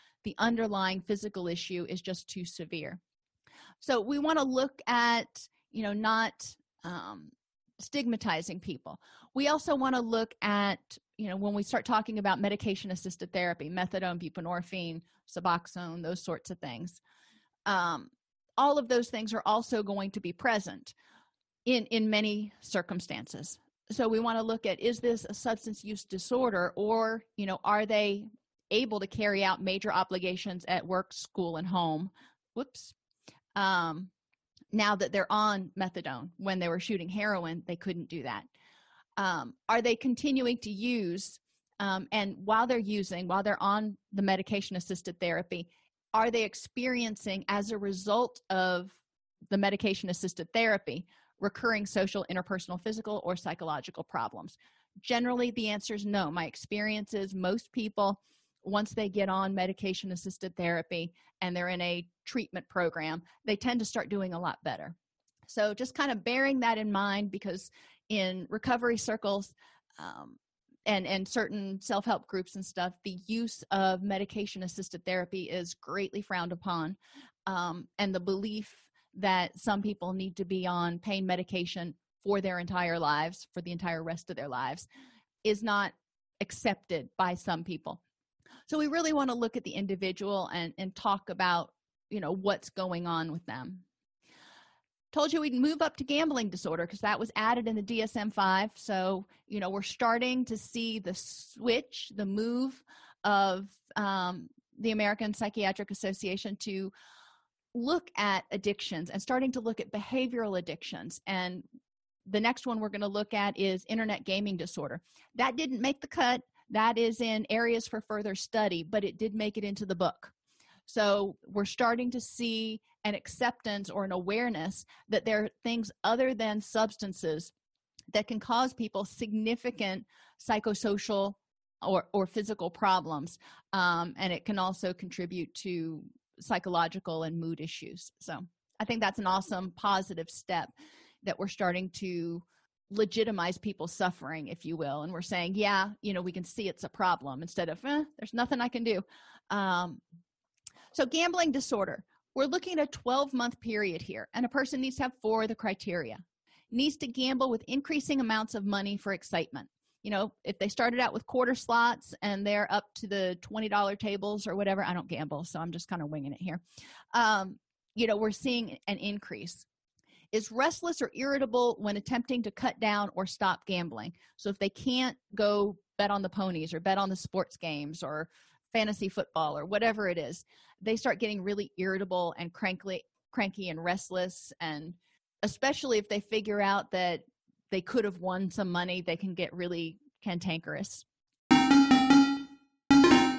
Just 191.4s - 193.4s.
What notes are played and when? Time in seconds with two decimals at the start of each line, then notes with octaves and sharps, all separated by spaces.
191.51 C4 D#4
191.71 C#4
191.91 C4
192.10 C#4
192.91 C#4
193.04 F4
193.11 C4 D#4